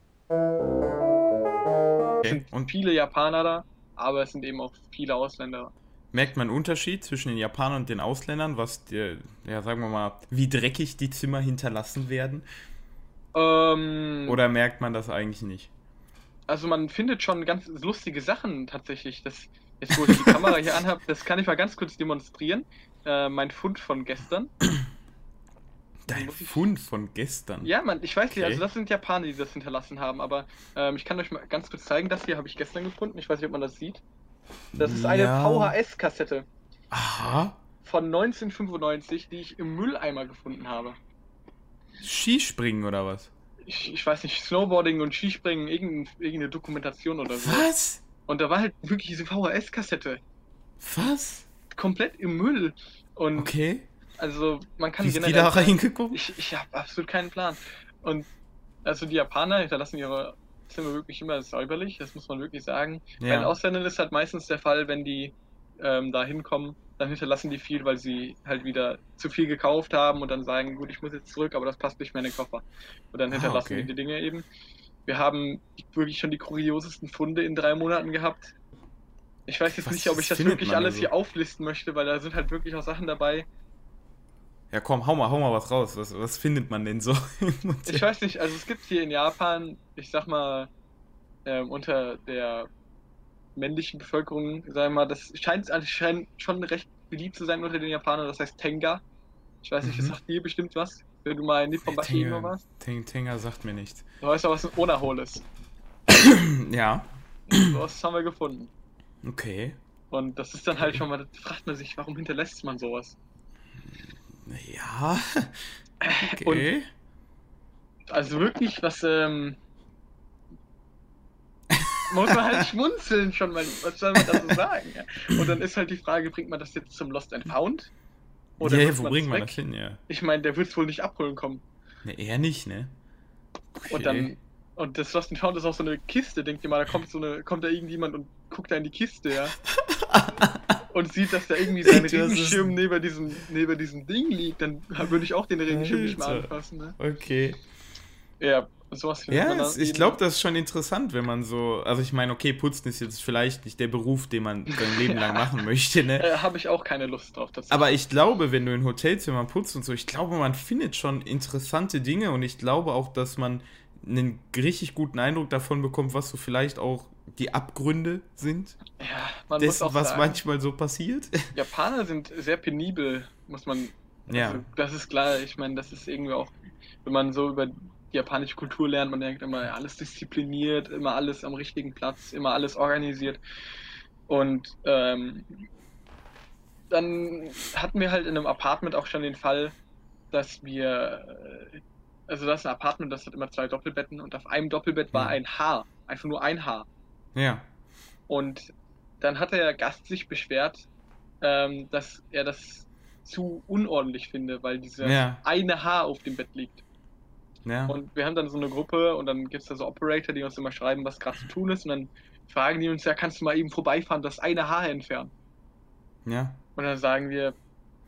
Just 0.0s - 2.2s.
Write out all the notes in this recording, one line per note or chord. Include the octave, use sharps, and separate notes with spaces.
E3
C2
D3
E4
A2
G#4
D#3
A#3